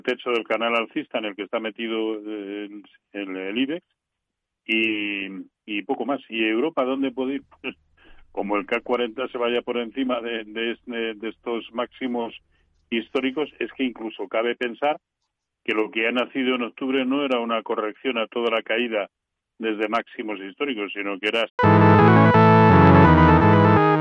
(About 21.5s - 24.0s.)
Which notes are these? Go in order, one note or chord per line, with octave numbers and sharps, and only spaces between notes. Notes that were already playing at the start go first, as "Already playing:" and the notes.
B4
G#2 E3 A4
A4
A2 E3 G#4
F#4
C#4
B4
A2 E3 A4
F#2 C#3 E3
A4
E2 D#3 B4
B4
A4
G#2 E3 A4
B4
A4
D#3 G#4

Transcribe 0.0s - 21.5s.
techo del canal alcista en el que está metido eh, el, IBEX, y, y, poco más. ¿Y Europa dónde puede ir? Pues, como el K40 se vaya por encima de, de, de estos máximos históricos, es que incluso cabe pensar que lo que ha nacido en octubre no era una corrección a toda la caída desde máximos históricos, sino que era